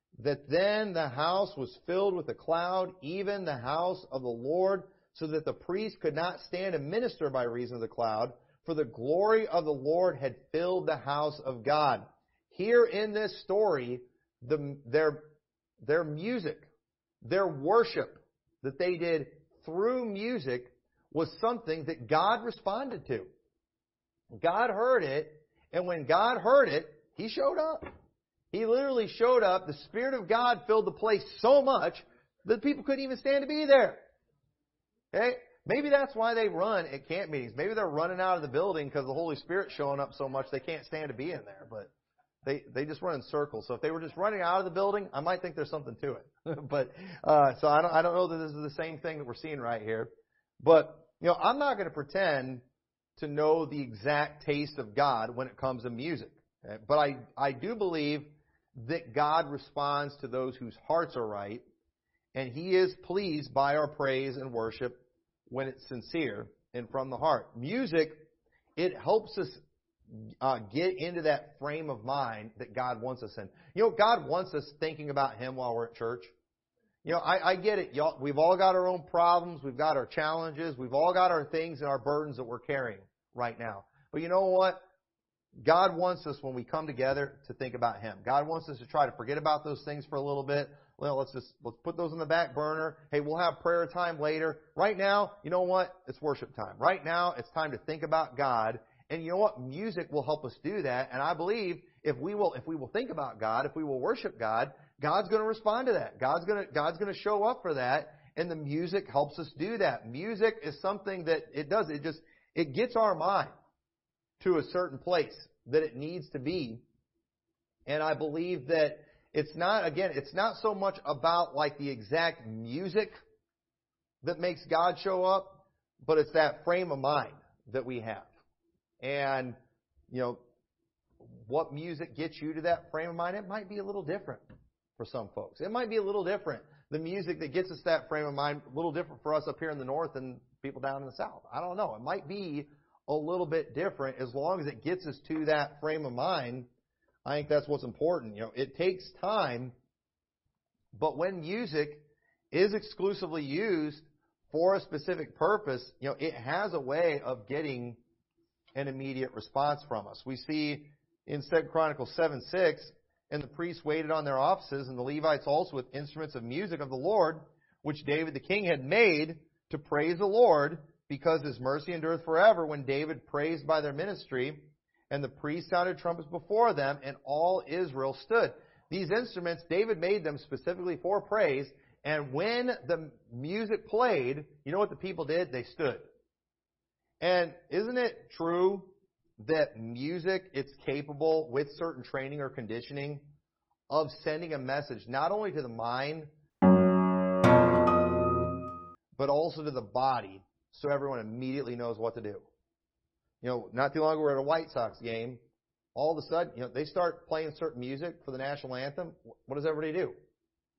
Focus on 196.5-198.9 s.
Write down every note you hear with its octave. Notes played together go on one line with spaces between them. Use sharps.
F#2
F2 B2 F3
D#6